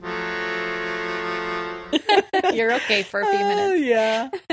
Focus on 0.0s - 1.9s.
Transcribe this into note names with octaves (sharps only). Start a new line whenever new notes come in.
F3 F#3 A3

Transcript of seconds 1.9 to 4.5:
You're okay for a few Oh, minutes. yeah